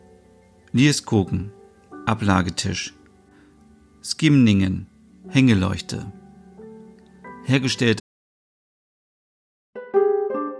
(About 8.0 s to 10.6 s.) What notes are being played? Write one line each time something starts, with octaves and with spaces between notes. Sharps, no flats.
B4
G4 G#4
D4 C5